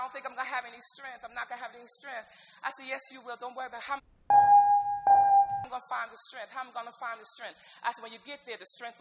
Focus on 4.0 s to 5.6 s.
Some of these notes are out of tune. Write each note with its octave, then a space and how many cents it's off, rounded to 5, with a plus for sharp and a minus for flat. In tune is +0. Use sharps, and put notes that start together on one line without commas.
G#5 -30
G5 +30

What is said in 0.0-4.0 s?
I don't think I'm going to have any strength. I'm not going to have any strength. I said, Yes, you will. Don't worry about how